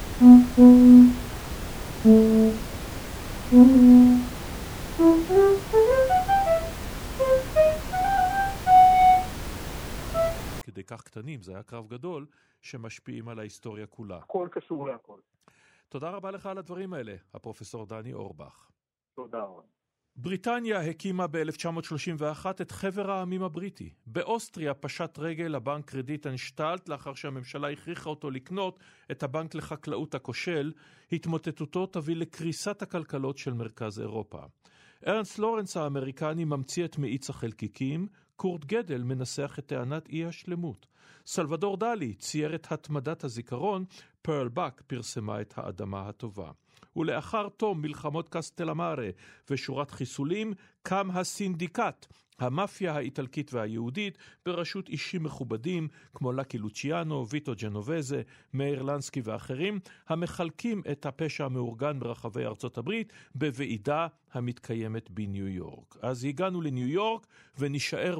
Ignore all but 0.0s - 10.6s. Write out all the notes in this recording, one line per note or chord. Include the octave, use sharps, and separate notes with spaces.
B3
B3
A3
B3
C4
B3
E4
F#4
G4
A4
B4
C5
F#5
G5
E5
C5
D#5
F#5
G5
F#5
G5
F#5
E5